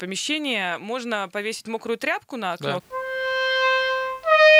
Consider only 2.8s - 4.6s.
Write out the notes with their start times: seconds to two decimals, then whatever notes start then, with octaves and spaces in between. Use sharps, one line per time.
2.93 C5
4.26 D#5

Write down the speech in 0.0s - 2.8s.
помещение, можно повесить мокрую тряпку на окно, да.